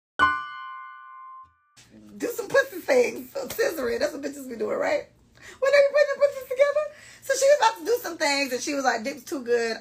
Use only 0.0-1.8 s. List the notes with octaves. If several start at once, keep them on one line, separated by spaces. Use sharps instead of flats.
C6 D6 F#6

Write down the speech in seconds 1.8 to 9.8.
do some pussy things. So scissoring, that's what bitches be doing, right? When they put the pussies together. So she was about to do some things and she was like, dick's too good,